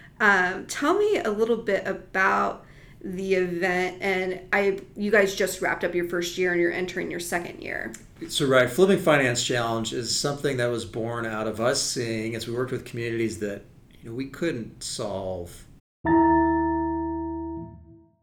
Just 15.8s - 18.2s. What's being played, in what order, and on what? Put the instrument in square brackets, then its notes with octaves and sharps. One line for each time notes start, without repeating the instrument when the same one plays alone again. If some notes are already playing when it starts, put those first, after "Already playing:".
[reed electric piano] D#2 E4 E5 A#5 A6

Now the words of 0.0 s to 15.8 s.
Um, tell me a little bit about the event, and I, you guys just wrapped up your first year, and you're entering your second year. So right, Flipping Finance Challenge is something that was born out of us seeing as we worked with communities that you know we couldn't solve